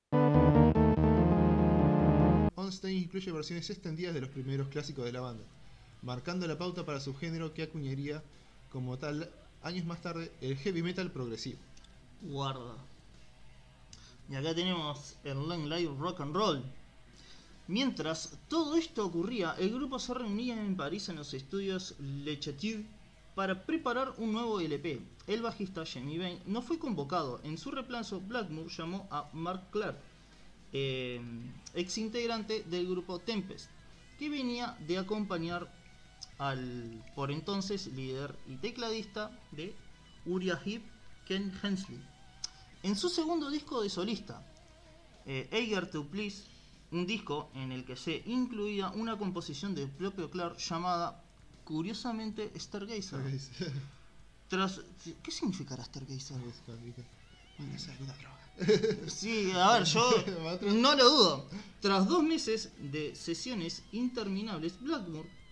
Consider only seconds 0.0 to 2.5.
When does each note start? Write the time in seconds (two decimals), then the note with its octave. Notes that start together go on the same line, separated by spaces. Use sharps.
0.13 D3 B3
0.34 D#2 B3
0.55 D#2 A#3
0.75 D#2 A3
0.97 D#2
1.03 A3
1.17 F3
1.31 G#3
1.37 D#2
1.58 F3
1.79 D3
2.00 D#2
2.20 F3